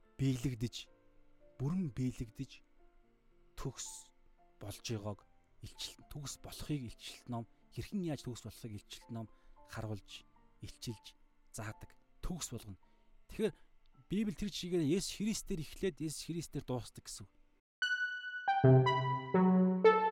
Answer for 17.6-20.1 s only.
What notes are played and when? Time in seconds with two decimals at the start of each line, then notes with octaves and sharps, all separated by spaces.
17.82 F#6
18.48 G5
18.64 C3
18.86 B5
19.34 F#3
19.84 A4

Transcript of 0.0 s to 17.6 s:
биелэгдэж бүрэн биелэгдэж төгс болж байгааг илчилт төгс болохыг илчилт ном хэрхэн яаж төгс болохыг илчилт ном харуулж илчилж заадаг төгс болгоно. Тэгэхээр Библи тэр чигээр Есүс Христээр эхлээд Есүс Христээр дуустдаг гэсэн.